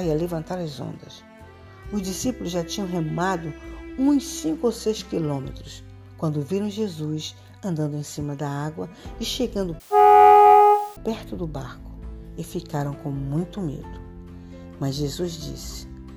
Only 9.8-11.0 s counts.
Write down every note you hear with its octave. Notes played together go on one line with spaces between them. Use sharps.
G#4 F#5